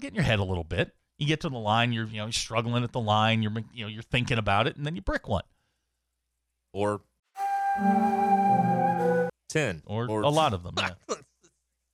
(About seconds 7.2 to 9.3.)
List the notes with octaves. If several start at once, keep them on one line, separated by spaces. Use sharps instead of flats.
G5
G3 A3
B2 F3
B4